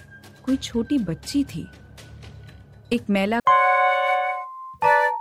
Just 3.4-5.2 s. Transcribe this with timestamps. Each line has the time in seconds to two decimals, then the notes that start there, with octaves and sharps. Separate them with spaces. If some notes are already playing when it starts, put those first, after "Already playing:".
3.47 C#5 D5 F#5 C6
4.82 B4 D5 A5 A#5